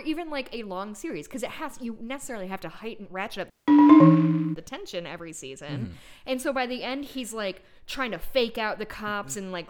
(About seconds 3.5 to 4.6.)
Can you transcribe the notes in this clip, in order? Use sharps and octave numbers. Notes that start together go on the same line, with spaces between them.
D4
D4
D#4
E3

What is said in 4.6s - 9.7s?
the tension every season. And so by the end, he's like trying to fake out the cops and like